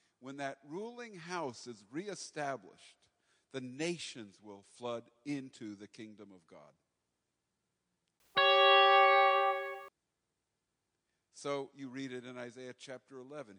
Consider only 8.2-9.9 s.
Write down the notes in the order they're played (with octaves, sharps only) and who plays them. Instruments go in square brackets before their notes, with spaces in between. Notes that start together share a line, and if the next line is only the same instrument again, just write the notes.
[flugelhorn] G4 [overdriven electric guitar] C#5